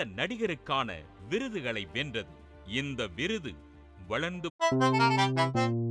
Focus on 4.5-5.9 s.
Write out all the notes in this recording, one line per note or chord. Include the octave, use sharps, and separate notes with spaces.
E4 E5
C3
C4 C5
A4
A#3 A#4
A4
G3 G4
E3 E4
A#2 C4